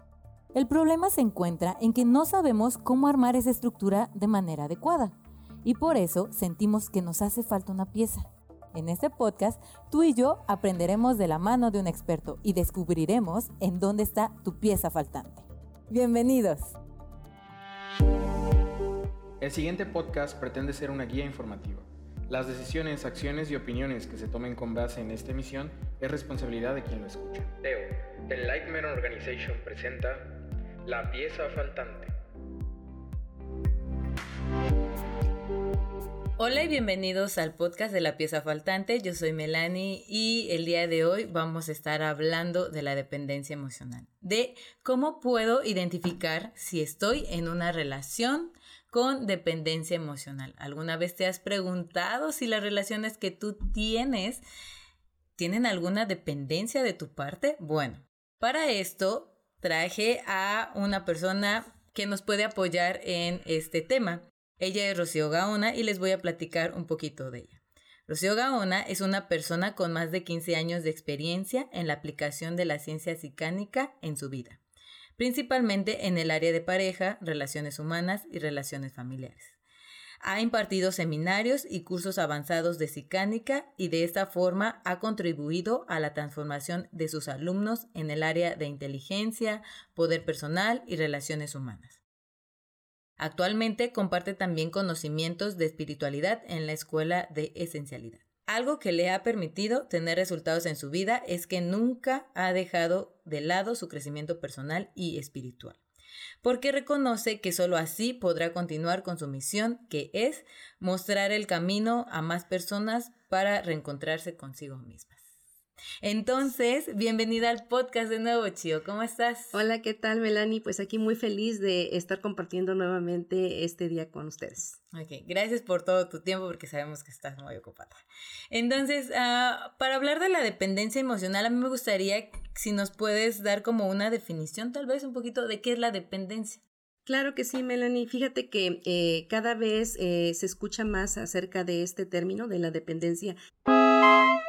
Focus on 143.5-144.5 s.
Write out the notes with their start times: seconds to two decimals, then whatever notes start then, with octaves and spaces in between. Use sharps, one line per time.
143.68 C4 G#4 E5
144.03 C6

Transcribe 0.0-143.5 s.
El problema se encuentra en que no sabemos cómo armar esa estructura de manera adecuada y por eso sentimos que nos hace falta una pieza. En este podcast, tú y yo aprenderemos de la mano de un experto y descubriremos en dónde está tu pieza faltante. Bienvenidos. El siguiente podcast pretende ser una guía informativa. Las decisiones, acciones y opiniones que se tomen con base en esta emisión es responsabilidad de quien lo escucha. Teo, The Lightman Organization presenta La pieza faltante. Hola y bienvenidos al podcast de la pieza faltante. Yo soy Melanie y el día de hoy vamos a estar hablando de la dependencia emocional, de cómo puedo identificar si estoy en una relación con dependencia emocional. ¿Alguna vez te has preguntado si las relaciones que tú tienes tienen alguna dependencia de tu parte? Bueno, para esto traje a una persona que nos puede apoyar en este tema. Ella es Rocío Gaona y les voy a platicar un poquito de ella. Rocío Gaona es una persona con más de 15 años de experiencia en la aplicación de la ciencia psicánica en su vida, principalmente en el área de pareja, relaciones humanas y relaciones familiares. Ha impartido seminarios y cursos avanzados de psicánica y de esta forma ha contribuido a la transformación de sus alumnos en el área de inteligencia, poder personal y relaciones humanas. Actualmente comparte también conocimientos de espiritualidad en la Escuela de Esencialidad. Algo que le ha permitido tener resultados en su vida es que nunca ha dejado de lado su crecimiento personal y espiritual porque reconoce que sólo así podrá continuar con su misión, que es mostrar el camino a más personas para reencontrarse consigo mismas. Entonces, bienvenida al podcast de nuevo, Chio. ¿Cómo estás? Hola, ¿qué tal, Melanie? Pues aquí muy feliz de estar compartiendo nuevamente este día con ustedes. Ok, gracias por todo tu tiempo porque sabemos que estás muy ocupada. Entonces, uh, para hablar de la dependencia emocional, a mí me gustaría si nos puedes dar como una definición, tal vez un poquito, de qué es la dependencia. Claro que sí, Melanie. Fíjate que eh, cada vez eh, se escucha más acerca de este término de la dependencia